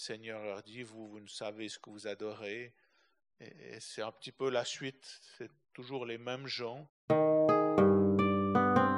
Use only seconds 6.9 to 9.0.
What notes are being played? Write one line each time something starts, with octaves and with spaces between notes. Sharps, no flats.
D#3
G#4
G2
D5
B3
C4